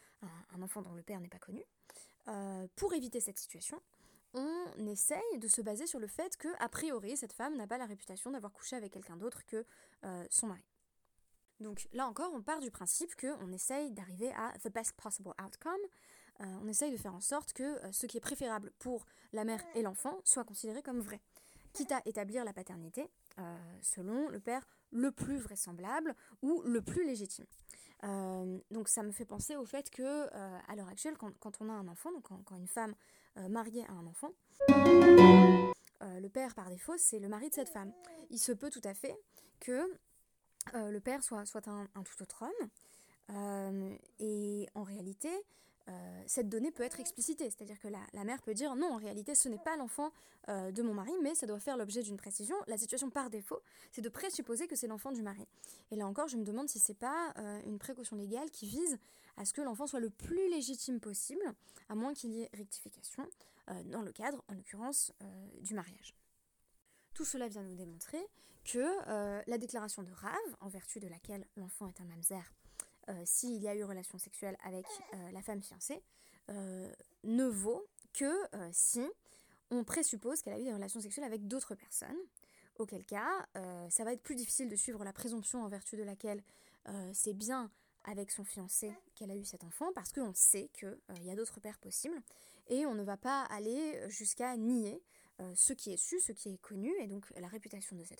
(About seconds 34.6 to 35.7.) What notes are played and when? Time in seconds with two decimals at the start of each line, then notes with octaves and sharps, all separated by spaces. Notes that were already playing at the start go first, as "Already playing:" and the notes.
Already playing: C#5
34.68 C#4
34.86 F4
35.01 F4
35.17 F#3 B4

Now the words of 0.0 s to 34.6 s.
un, enfant dont le père n'est pas connu. Euh, pour éviter cette situation, on essaye de se baser sur le fait que, a priori, cette femme n'a pas la réputation d'avoir couché avec quelqu'un d'autre que euh, son mari. Donc là encore, on part du principe qu'on essaye d'arriver à the best possible outcome. Euh, on essaye de faire en sorte que euh, ce qui est préférable pour la mère et l'enfant soit considéré comme vrai. Quitte à établir la paternité selon le père le plus vraisemblable ou le plus légitime. donc ça me fait penser au fait que à l'heure actuelle, quand, on a un enfant, donc quand une femme euh, marié à un enfant,